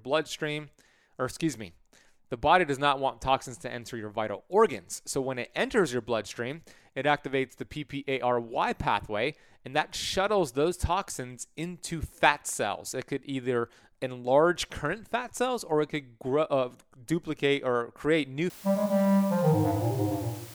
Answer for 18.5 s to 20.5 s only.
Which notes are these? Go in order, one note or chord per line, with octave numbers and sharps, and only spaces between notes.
G3
G#3
G3
F3
D#3
G#2
G2
G#2
A#2
C3
G#2
G2
A#2